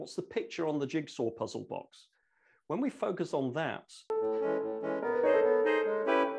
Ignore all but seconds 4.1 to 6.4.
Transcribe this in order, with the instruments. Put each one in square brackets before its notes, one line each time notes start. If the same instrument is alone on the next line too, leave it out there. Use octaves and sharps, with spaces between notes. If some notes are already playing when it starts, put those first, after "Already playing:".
Already playing: [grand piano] A4
[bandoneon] A2
E3 G#3 C#4
A2
E3 G#3 C#4
[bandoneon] B3 [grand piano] A#4
[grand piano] B4
[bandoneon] D#4 G#4 C5 D#5 [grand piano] C#5
[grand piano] A4
[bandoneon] B3
D#4 G#4 C5 D#5
G#3
C#4 E4 G4 B4